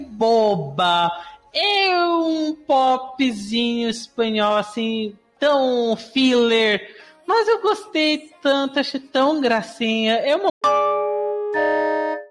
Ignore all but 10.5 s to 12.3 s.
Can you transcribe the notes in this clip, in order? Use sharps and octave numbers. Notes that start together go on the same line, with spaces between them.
G#4 D5 G#5 D6
D#4 D5 F5 A6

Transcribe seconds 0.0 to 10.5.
boba, é um popzinho espanhol, assim, tão filler, mas eu gostei tanto, achei tão gracinha. É uma